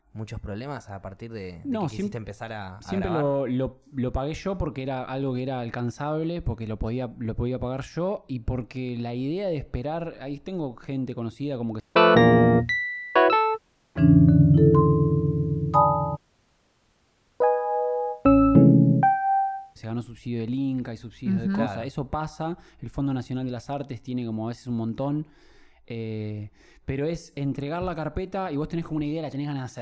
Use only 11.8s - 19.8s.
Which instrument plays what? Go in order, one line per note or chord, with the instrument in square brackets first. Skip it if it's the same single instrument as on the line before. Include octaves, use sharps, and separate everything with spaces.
[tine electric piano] F3 A3 B4 D6 E6 F#6
A#1 E2 A#2 A#3 A#6
B6
E4 F#4 B4 C#5
A4 E6
[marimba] E2 G#2 C#3 E3 C#4 D4
D3
E4 A4
C6
D5 G#5 A5 B5 D#6
[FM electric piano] B4 D#5 G#5
A1 C#4 E6
C3 D#3 E3 G#3 A3 C#4
G5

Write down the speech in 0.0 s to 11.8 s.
muchos problemas a partir de, de No, que quisiste siempre- empezar a, a Siempre grabar. lo, lo- lo pagué yo porque era algo que era alcanzable, porque lo podía, lo podía pagar yo y porque la idea de esperar, ahí tengo gente conocida como que